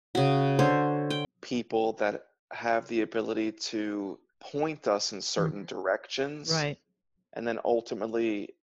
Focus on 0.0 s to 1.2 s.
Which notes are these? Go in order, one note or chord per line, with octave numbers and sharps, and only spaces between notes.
C#3 F#4
D3 C5 C#5
G5